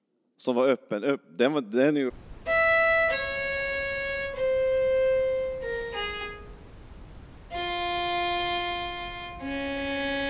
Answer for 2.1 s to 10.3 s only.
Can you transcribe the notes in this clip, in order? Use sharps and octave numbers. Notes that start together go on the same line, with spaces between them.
E5
C#5
C5
A#4
G#4
F4
C#4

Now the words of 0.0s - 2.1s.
Som var öppen, den, var, den är ju